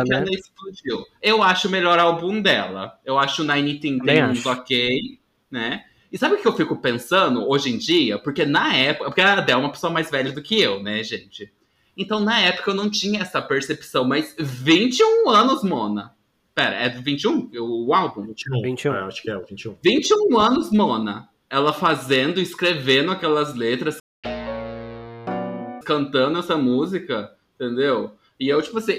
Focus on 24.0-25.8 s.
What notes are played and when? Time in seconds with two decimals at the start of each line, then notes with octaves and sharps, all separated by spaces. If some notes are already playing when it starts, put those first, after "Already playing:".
24.25 A#1 A#2 A4 D#5 F#5
24.47 C#5
25.27 F#3 B3 C#4 F4 D5 F#5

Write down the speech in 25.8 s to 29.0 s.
cantando essa música, entendeu? E eu, tipo assim,